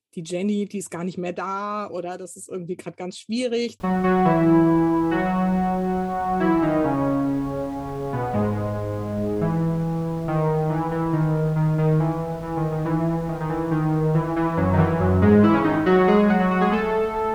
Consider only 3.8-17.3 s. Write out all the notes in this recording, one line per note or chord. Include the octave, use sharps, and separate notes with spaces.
F#3 F#4
F#3 F#4
E3 E4
F#3 F#4
E3 E4
D#3 D#4
C#3 C#4
B2 B3
G#2 G#3
E3
D#3
E3
E3
D#3
D#3
D#3
E3
E3
D#3
D#3
E3
D#3
D#3
E3
D#3
E3
E3
F#2 F#3
D#3
E3
F#2 F#3
G#2 G#3
E3 E4
C#3 C#4
D#3 D#4
F#3 F#4
G#3 G#4
F#3 F#4
F#3 F#4
F#3 F#4
G#3 G#4
A3 A4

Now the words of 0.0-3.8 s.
die Jenny, die ist gar nicht mehr da oder das ist irgendwie gerade ganz schwierig,